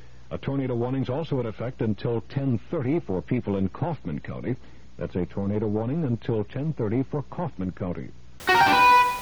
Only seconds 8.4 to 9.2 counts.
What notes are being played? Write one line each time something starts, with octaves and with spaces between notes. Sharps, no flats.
F#4
A#4
G5
D4
B4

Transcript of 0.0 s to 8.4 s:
A tornado warning's also in effect until 10:30 for people in Kaufman County. That's a tornado warning until 10:30 for Kaufman County.